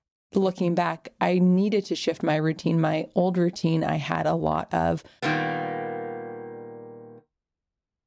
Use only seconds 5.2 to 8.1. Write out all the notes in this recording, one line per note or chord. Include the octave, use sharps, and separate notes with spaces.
A#2 D#3 G3 A#3 B3